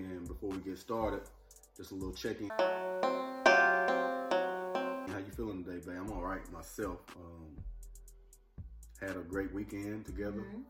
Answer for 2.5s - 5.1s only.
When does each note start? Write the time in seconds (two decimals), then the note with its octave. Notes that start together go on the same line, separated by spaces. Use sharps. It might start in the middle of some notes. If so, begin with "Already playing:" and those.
Already playing: A3
2.59 F#3
3.03 C4
3.46 F#3 F4 G4
3.88 C4
4.31 F#3
4.75 C4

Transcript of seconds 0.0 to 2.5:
And before we get started, just a little check in.